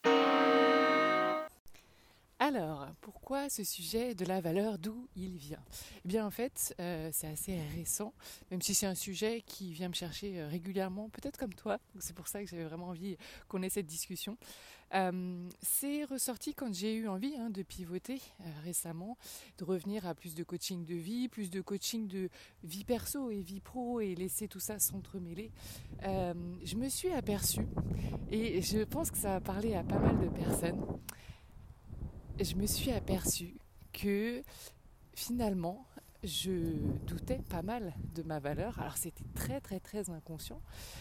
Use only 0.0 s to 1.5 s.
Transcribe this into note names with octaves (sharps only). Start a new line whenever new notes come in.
C4 C#4 D#4 F#4 A#4